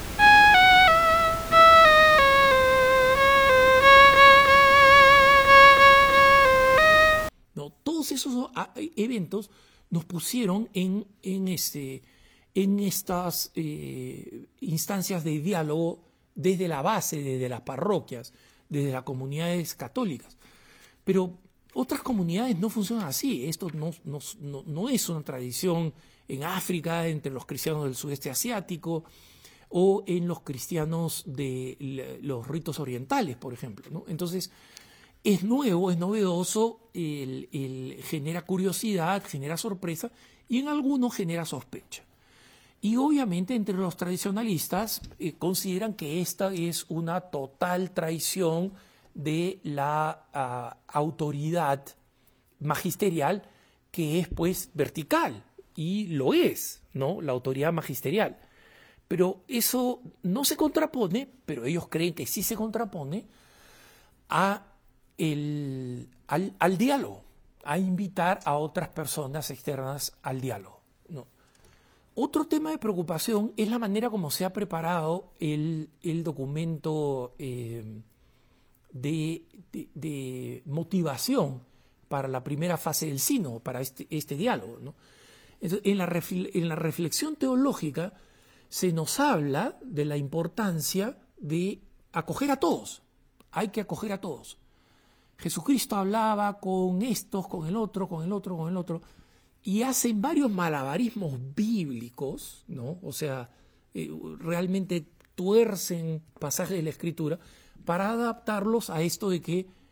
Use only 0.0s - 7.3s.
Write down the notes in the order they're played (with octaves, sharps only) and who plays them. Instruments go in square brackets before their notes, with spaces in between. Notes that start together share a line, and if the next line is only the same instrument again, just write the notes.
[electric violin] G#5
F#5
E5
E5
D#5
C#5
C5
C#5
C5
C#5
C#5
C#5
C#5
C#5
C#5
C5
D#5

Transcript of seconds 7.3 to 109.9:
¿no? Todos esos ah, eventos nos pusieron en, en, este, en estas eh, instancias de diálogo desde la base, desde las parroquias, desde las comunidades católicas. Pero otras comunidades no funcionan así. Esto no, es una tradición en África, entre los cristianos del sudeste asiático, o en los cristianos de los ritos orientales, por ejemplo. Entonces, es nuevo, es novedoso, genera curiosidad, genera sorpresa y en algunos genera sospecha. Y obviamente entre los tradicionalistas eh, consideran que esta es una total traición de la ah, autoridad magisterial que es pues vertical y lo es, ¿no? La autoridad magisterial. Pero eso no se contrapone, pero ellos creen que sí se contrapone a el, al, diálogo, a invitar a otras personas externas al diálogo. ¿no? Otro tema de preocupación es la manera como se ha preparado el, documento eh, de, motivación para la primera fase del sino, para este, este diálogo. ¿no? en, la en la reflexión teológica se nos habla de la importancia de acoger a todos. Hay que acoger a todos. Jesucristo hablaba con estos, con el otro, con el otro, con el otro, y hacen varios malabarismos bíblicos, ¿no? O sea, eh, realmente tuercen pasajes de la Escritura para adaptarlos a esto de que